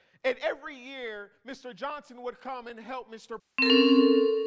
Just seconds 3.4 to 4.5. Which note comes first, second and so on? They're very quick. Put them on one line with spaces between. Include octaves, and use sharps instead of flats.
C4 A#4 A4 C#4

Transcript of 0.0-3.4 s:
And every year, Mr. Johnson would come and help Mr.